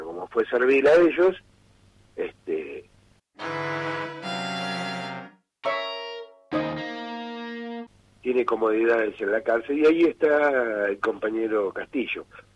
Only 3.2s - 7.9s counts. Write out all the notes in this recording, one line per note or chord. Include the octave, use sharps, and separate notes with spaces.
G#2 D3 E3 E4 B4
C3 F#3 C#4 D4 F5
A#4
A#4 C#5 E5 C#6
D#2 C#3 D#4 C5 D#5
A#3